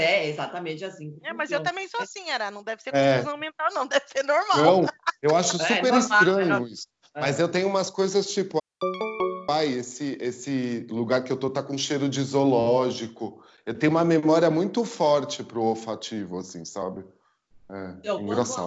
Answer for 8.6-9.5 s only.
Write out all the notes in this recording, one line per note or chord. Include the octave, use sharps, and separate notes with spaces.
F#3 D6
C#6
A3 D6
F#3 C#6